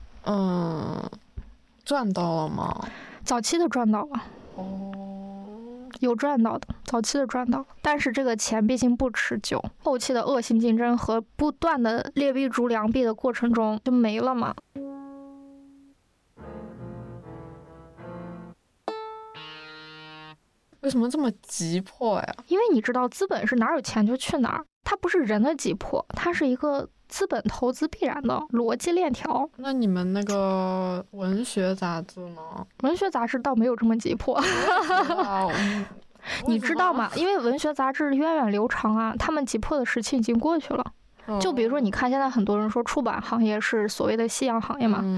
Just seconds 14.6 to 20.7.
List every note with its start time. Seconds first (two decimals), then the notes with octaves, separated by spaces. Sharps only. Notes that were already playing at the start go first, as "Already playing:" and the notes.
14.76 C#4
16.36 D2 D#3 F3 G#3 A3
16.74 F1 B1 A#2 F3 G#3
17.22 F#1 B1 E2 D3 E3
17.65 C2 E3
17.95 B1 E2 A#2 E3 F3 A3
18.88 A4
19.36 D#3